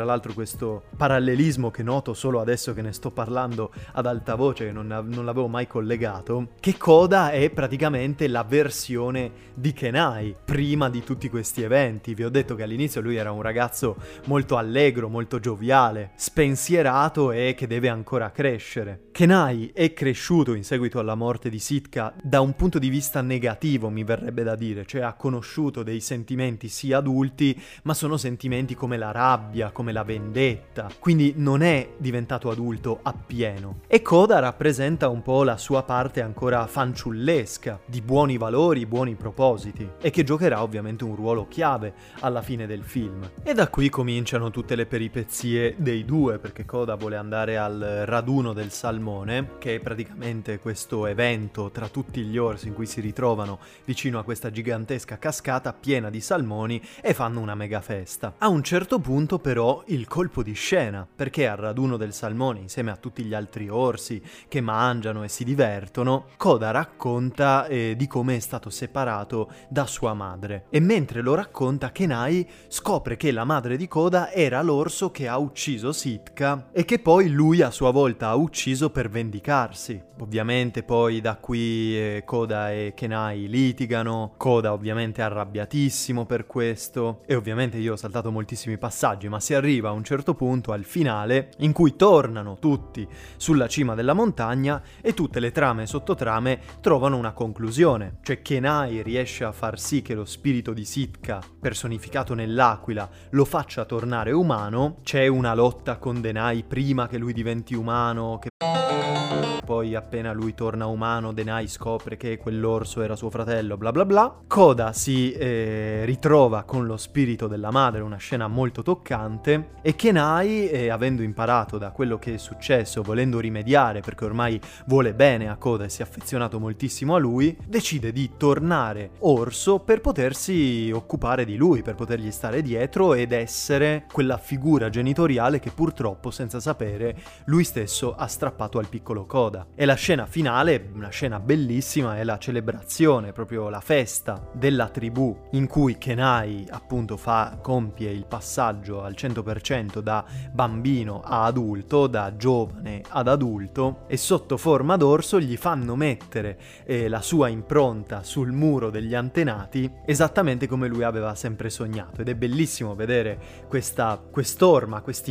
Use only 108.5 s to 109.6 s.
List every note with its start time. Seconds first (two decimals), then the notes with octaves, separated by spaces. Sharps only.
108.61 E3
108.75 C4
108.89 D3
109.02 D3
109.15 F4
109.31 D2
109.43 A#3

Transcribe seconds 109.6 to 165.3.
poi appena lui torna umano Denai scopre che quell'orso era suo fratello, bla bla bla. Koda si eh, ritrova con lo spirito della madre, una scena molto toccante, e Kenai, eh, avendo imparato da quello che è successo, volendo rimediare perché ormai vuole bene a Koda e si è affezionato moltissimo a lui, decide di tornare orso per potersi occupare di lui, per potergli stare dietro ed essere quella figura genitoriale che purtroppo, senza sapere, lui stesso ha strappato al piccolo Coda. E la scena finale, una scena bellissima, è la celebrazione, proprio la festa della tribù in cui Kenai appunto fa, compie il passaggio al 100% da bambino a adulto, da giovane ad adulto e sotto forma d'orso gli fanno mettere eh, la sua impronta sul muro degli antenati esattamente come lui aveva sempre sognato ed è bellissimo vedere questa quest'orma, questa